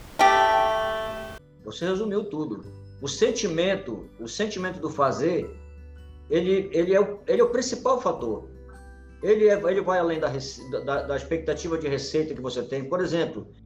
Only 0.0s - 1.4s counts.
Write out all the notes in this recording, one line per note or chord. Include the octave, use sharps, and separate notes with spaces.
A3 G4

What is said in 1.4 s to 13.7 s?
Você resumiu tudo. O sentimento, o sentimento do fazer, ele, ele, é, o, ele é o principal fator. Ele, é, ele vai além da, da, da expectativa de receita que você tem. Por exemplo,